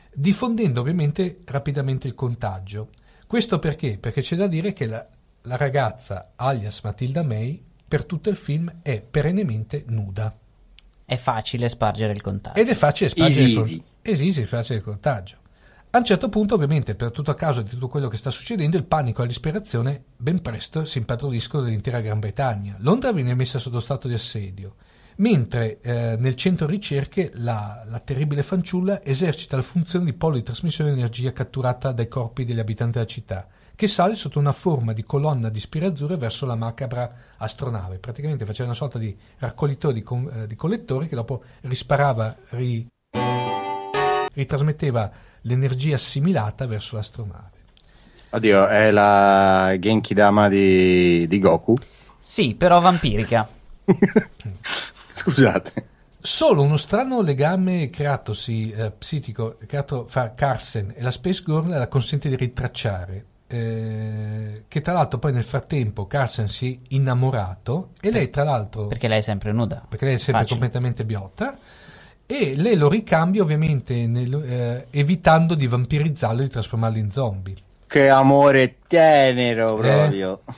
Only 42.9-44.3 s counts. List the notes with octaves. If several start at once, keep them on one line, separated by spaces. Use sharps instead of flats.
B2 B3 D4
G4
D4 F#4 G#4 A#5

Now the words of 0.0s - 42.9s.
diffondendo ovviamente rapidamente il contagio. Questo perché? Perché c'è da dire che la, la ragazza, alias Matilda May, per tutto il film è perennemente nuda. È facile spargere il contagio. Ed è facile spargere Easy, il con- easy. Easy, easy, facile il contagio. A un certo punto, ovviamente, per tutto a causa di tutto quello che sta succedendo, il panico e la disperazione ben presto si impadroniscono dell'intera Gran Bretagna. Londra viene messa sotto stato di assedio, mentre eh, nel centro ricerche la, la terribile fanciulla esercita la funzione di polo di trasmissione di energia catturata dai corpi degli abitanti della città, che sale sotto una forma di colonna di spire azzurre verso la macabra astronave. Praticamente faceva una sorta di raccoglitore di, con- eh, di collettori che dopo risparava, ri-